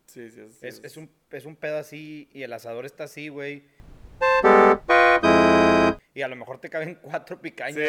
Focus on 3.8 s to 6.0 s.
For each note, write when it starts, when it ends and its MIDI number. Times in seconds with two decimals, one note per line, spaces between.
4.22 4.39 72
4.22 4.39 81
4.44 4.72 55
4.44 4.72 56
4.44 4.72 59
4.44 4.72 67
4.44 4.72 69
4.89 5.16 65
4.89 5.16 71
4.89 5.16 75
4.89 5.16 79
4.89 5.16 85
5.23 5.89 41
5.23 5.89 56
5.23 5.89 64
5.23 5.89 87
5.23 5.89 91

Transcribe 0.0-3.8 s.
sí, sí, sí, Es, es un, es un pedo así y el asador está así, güey.